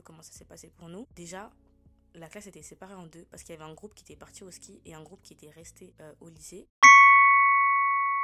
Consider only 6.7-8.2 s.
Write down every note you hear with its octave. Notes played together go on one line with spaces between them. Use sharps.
C#6 B6 C#7